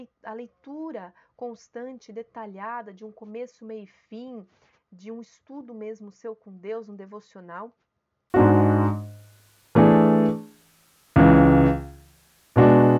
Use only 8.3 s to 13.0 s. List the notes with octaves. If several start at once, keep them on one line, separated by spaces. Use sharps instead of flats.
G#2 G#3 D4 F#4
E3 A3 D4 G#4
C#2 C#3 E3
B2 G#3 D4 F#4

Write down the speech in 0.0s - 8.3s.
a leitura constante, detalhada, de um começo, meio e fim, de um estudo mesmo seu com Deus, um devocional,